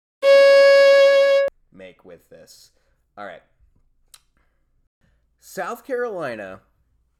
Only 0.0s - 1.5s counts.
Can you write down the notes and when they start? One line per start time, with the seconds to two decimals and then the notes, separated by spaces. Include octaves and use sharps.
0.24 C#5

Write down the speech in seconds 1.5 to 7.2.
make with this. All right. South Carolina